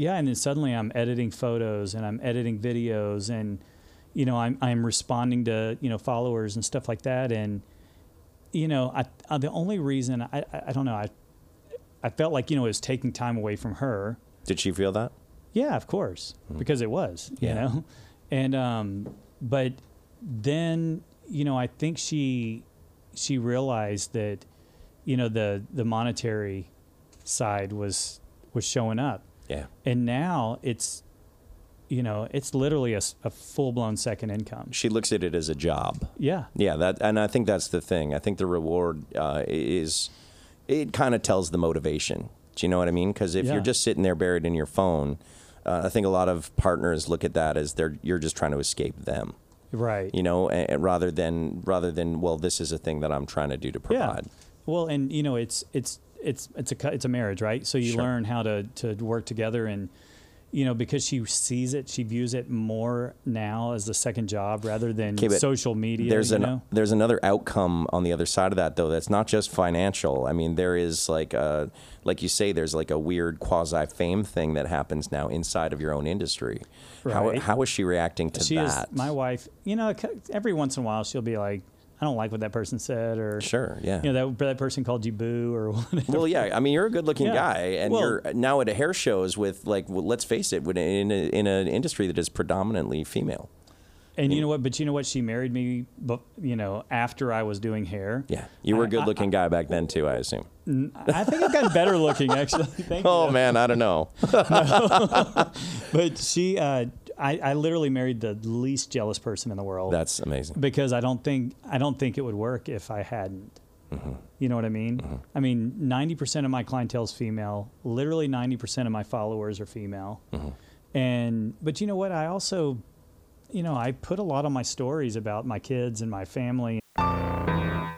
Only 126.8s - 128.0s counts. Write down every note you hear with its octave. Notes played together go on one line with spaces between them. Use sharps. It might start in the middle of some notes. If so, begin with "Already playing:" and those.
A#1 F2 A5 D6
E2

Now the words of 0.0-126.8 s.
Yeah, and then suddenly I'm editing photos and I'm editing videos and you know I'm I'm responding to you know followers and stuff like that and you know I, I the only reason I, I I don't know I I felt like you know it was taking time away from her. Did she feel that? Yeah, of course, because it was you know, and um but then you know I think she she realized that you know the the monetary side was was showing up Yeah. and now it's you know it's literally a, full blown second income. She looks at it as a job. Yeah, Yeah, that and I think that's the thing. I think the reward uh, is it kind of tells the motivation. Do you know what I mean? Because if Yeah. you're just sitting there buried in your phone, uh, I think a lot of partners look at that as they're you're just trying to escape them. Right. You know, and, and rather than rather than well, this is a thing that I'm trying to do to yeah. provide. Well, and you know it's it's it's it's a it's a marriage, right? So you Sure. learn how to to work together and. You know, because she sees it, she views it more now as a second job rather than Okay, social media. There's you an know? there's another outcome on the other side of that though. That's not just financial. I mean, there is like a like you say, there's like a weird quasi fame thing that happens now inside of your own industry. How Right. how is she reacting to she that? is my wife. You know, every once in a while she'll be like, "I don't like what that person said," or Sure, yeah. you know, that that person called you boo or whatever. Well, yeah. I mean, you're a good-looking Yeah. guy, and Well- you're now at a hair shows with like, well, let's face it, in a, in an industry that is predominantly female. And you know what? But you know what? She married me, but you know, after I was doing hair. Yeah, you were a good-looking guy back then too, I assume. I think I've gotten better looking actually. Thank Oh you. man, I don't know. But she, uh, I, I literally married the least jealous person in the world. That's amazing. because I don't think I don't think it would work if I hadn't. Mm-hmm. You know what I mean? I mean, ninety percent of my clientele is female. Literally ninety percent of my followers are female. Mm-hmm. And but you know what? I also, you know, I put a lot on my stories about my kids and my family